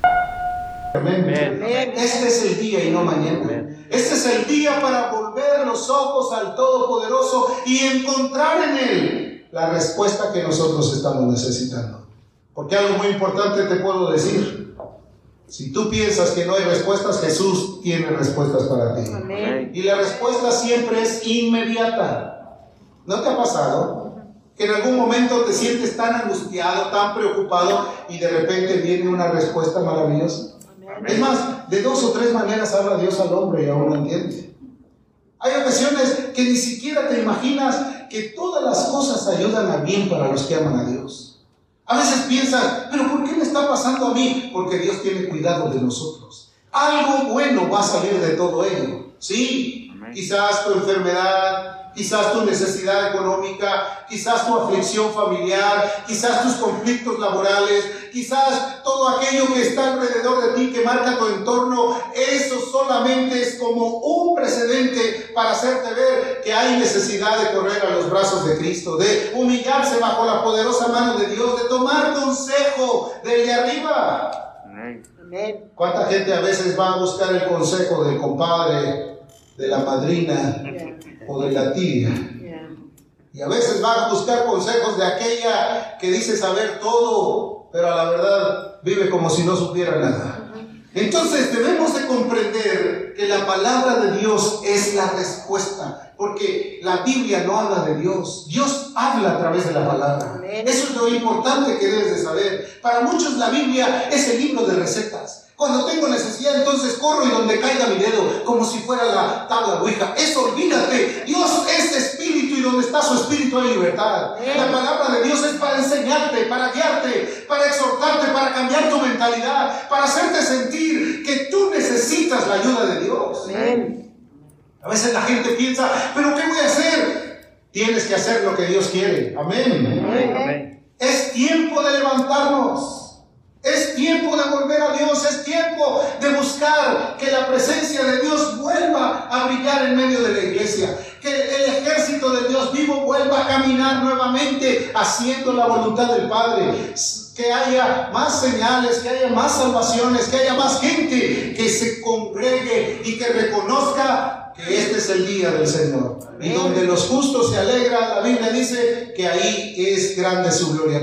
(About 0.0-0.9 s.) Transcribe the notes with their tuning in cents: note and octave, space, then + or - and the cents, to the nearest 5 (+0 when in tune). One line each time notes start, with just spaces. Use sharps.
F#5 -45